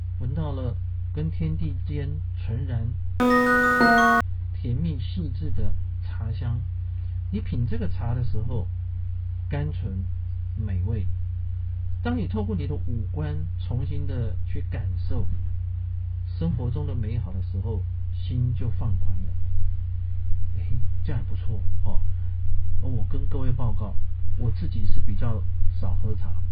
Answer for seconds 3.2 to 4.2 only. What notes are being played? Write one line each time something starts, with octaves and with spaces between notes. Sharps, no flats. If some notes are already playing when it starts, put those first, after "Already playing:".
Already playing: B3 D#6
A#6
F#6
D#6
A#3 F#6
C#6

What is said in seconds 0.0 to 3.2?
闻到了跟天地间纯然